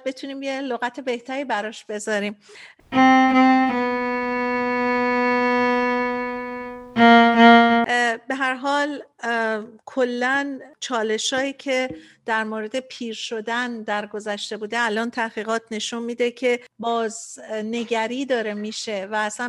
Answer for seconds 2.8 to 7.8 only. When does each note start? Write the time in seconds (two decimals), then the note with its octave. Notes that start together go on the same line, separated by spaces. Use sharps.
2.93 C4
3.33 C4
3.74 B3
6.96 A#3
7.37 A#3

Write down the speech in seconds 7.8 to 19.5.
به هر حال کلا چالشایی که در مورد پیر شدن در گذشته بوده الان تحقیقات نشون میده که باز نگری داره میشه و اصلا